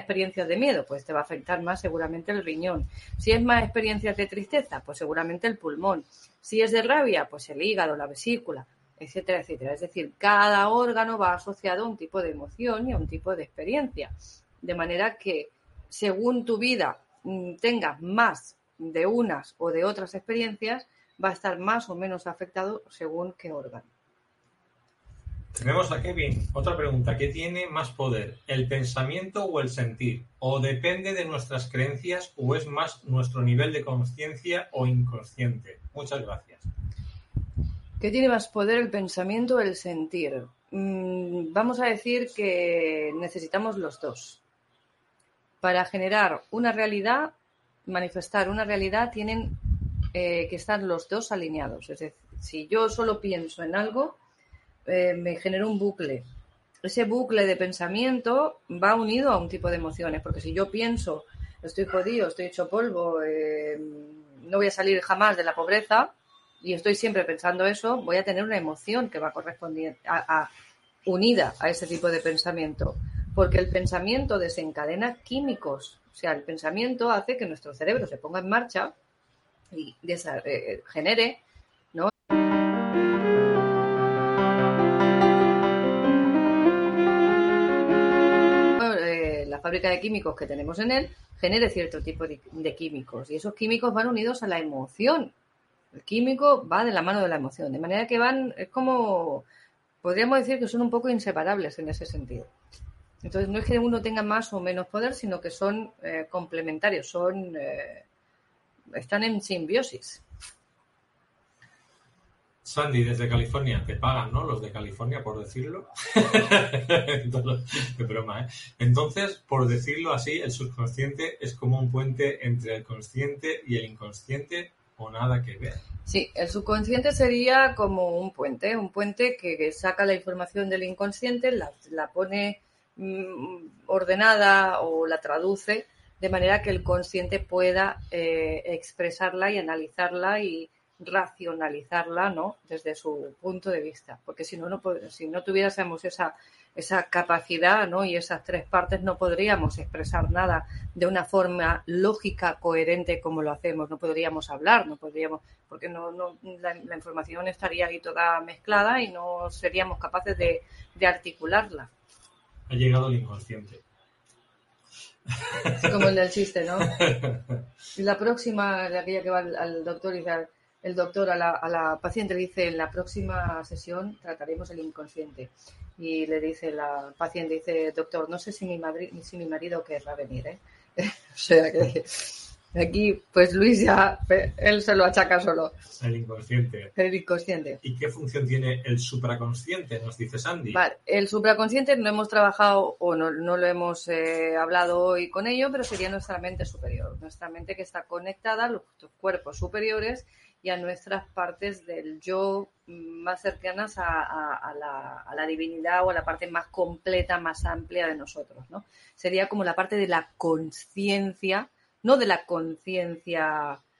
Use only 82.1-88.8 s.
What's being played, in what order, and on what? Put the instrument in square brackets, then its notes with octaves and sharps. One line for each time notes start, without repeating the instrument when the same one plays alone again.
[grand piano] G3 [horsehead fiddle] D#4
[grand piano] G3
A#3
[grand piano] A#3 [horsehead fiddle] F4
[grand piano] G3
[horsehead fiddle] G#4
[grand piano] C3
[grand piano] C3 [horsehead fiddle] G4
[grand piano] C3
C3
C3
G3
C3
[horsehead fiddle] F4 [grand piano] G4
[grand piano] G3
G4
G4
G3
C4
[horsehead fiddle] C#4 [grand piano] C5
[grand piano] G3
[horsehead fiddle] D#4
[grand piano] G3
[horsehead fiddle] F4 [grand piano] C5
[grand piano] G3
[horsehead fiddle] F4
[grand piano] G4
G#3
G#3
C#4
[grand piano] G#3 [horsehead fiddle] F4
[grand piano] C#4
G#3
C#4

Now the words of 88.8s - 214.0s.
la fábrica de químicos que tenemos en él genere cierto tipo de, químicos y esos químicos van unidos a la emoción. El químico va de la mano de la emoción, de manera que van, es como, podríamos decir que son un poco inseparables en ese sentido. Entonces no es que uno tenga más o menos poder, sino que son eh, complementarios, son, eh, están en simbiosis. Sandy, desde California, te pagan, ¿no? Los de California, por decirlo. Qué broma, ¿eh? Entonces, por decirlo así, el subconsciente es como un puente entre el consciente y el inconsciente o nada que ver. Sí, el subconsciente sería como un puente, un puente que, saca la información del inconsciente, la, pone ordenada o la traduce de manera que el consciente pueda eh, expresarla y analizarla y racionalizarla, ¿no? Desde su punto de vista, porque si no, no si no tuviésemos esa, esa capacidad, ¿no? Y esas tres partes no podríamos expresar nada de una forma lógica, coherente como lo hacemos, no podríamos hablar, no podríamos, porque no, no la, información estaría ahí toda mezclada y no seríamos capaces de, articularla. Ha llegado el inconsciente. Como el del chiste, ¿no? La próxima, la aquella que va al, doctor y el doctor a la, paciente le dice, en la próxima sesión trataremos el inconsciente. Y le dice la paciente, dice, doctor, no sé si mi, madre, si mi marido querrá venir. ¿eh? o sea que aquí, pues Luis ya, él se lo achaca solo. El inconsciente. El inconsciente. ¿Y qué función tiene el supraconsciente? Nos dice Sandy. Vale, el supraconsciente no hemos trabajado o no, no lo hemos eh, hablado hoy con ello, pero sería nuestra mente superior. Nuestra mente que está conectada a los cuerpos superiores y a nuestras partes del yo más cercanas a, la, divinidad o a la parte más completa, más amplia de nosotros, ¿no? Sería como la parte de la conciencia, no de la conciencia